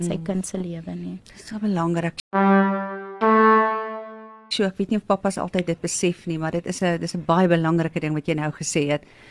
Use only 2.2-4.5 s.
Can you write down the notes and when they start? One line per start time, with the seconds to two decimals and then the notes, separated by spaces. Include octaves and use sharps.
2.34 G3
3.22 A3